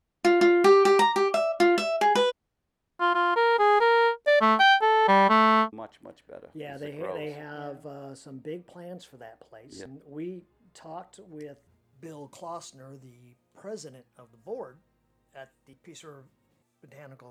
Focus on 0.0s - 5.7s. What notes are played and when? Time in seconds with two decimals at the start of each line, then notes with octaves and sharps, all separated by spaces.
0.25 F4
0.41 F4
0.64 G4
0.85 G4
0.99 A#5
1.16 G4
1.34 E5
1.60 F4
1.78 E5
2.01 G#4
2.15 B4
3.00 F4
3.15 F4
3.36 A#4
3.59 G#4
3.81 A#4
4.27 D5
4.41 A3
4.60 G5
4.82 A4
5.08 G3
5.30 A3